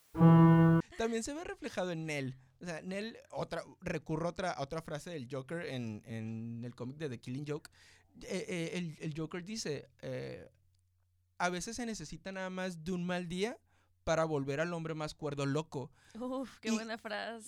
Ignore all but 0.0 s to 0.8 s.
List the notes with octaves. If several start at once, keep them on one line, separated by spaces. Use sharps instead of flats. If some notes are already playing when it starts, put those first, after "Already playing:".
E3